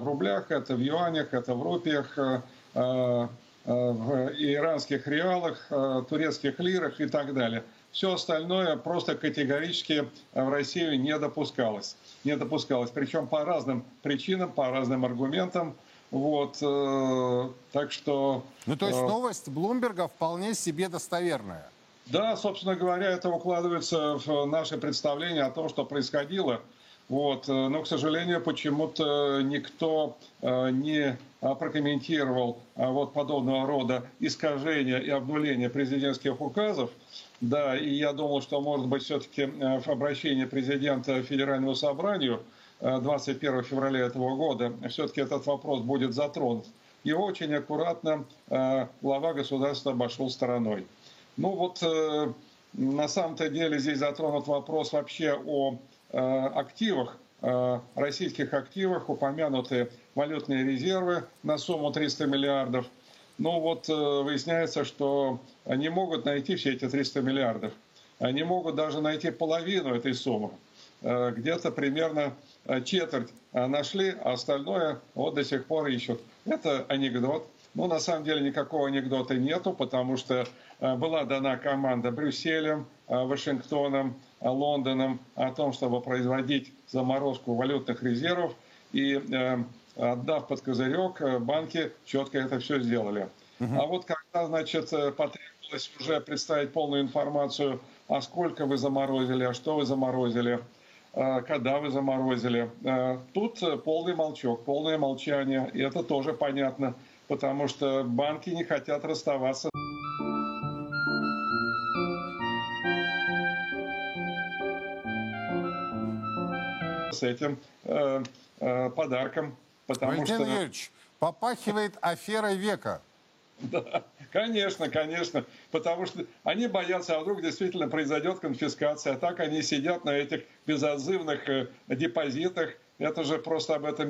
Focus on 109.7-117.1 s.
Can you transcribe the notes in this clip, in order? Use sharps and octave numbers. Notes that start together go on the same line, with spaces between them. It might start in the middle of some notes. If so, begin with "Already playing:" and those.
D3 D6
E6
A3 D4 F4
E6
D3
F6
A3 D4 F4
E6
A#2 F6
E6
F3 C#4 F4 D6
A#2 A#5
F3 C#4 F4 G5
F3 G5
G5
C#4 G4 D5
G5
F3
C#4 G4 D5
A2 G5
F5
F3 C#4 F4
E6
A2
E6
F3 C#4 F4
G5
E3 E5